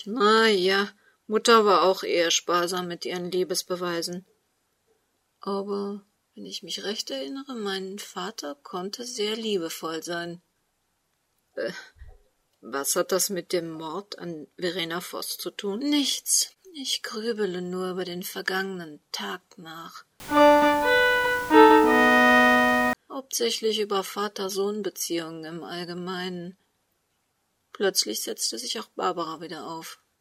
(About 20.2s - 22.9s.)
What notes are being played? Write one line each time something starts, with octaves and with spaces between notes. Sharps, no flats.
D4 D5
B4
D#4 A4
B3 D#5